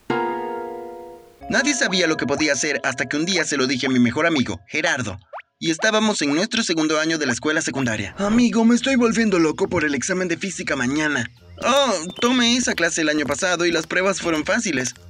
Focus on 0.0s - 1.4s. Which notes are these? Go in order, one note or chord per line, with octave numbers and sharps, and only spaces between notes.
A#3 B3 F4 G#4 A#4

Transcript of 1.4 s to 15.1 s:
Nadie sabía lo que podía hacer hasta que un día se lo dije a mi mejor amigo, Gerardo. Y estábamos en nuestro segundo año de la escuela secundaria. Amigo, me estoy volviendo loco por el examen de física mañana. Oh, tomé esa clase el año pasado y las pruebas fueron fáciles.